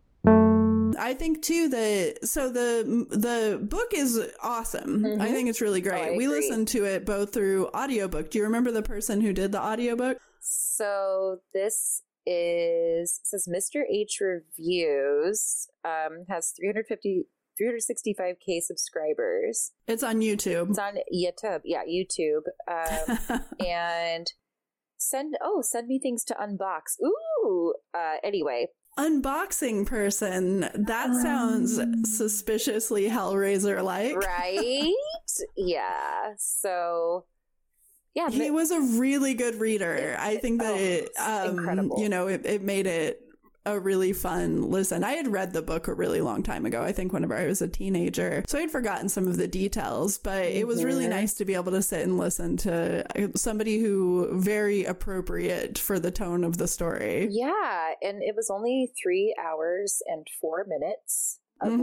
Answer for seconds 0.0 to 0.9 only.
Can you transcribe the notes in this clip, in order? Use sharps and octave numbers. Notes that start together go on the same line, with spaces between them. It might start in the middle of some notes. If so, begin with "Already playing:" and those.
F#2 A3